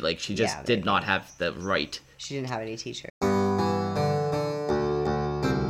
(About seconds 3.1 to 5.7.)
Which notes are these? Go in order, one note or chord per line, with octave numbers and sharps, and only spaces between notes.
G2 B3
E3
D3
D3
D2
D2
C2 C4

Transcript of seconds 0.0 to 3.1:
Like she just Mm. Yeah, did not have the right She didn't have any teachers.